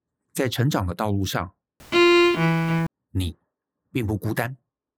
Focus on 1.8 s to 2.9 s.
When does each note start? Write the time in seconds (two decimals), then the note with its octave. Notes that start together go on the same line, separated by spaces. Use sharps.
1.92 F4
2.38 E3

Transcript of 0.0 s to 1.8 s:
在成长的道路上，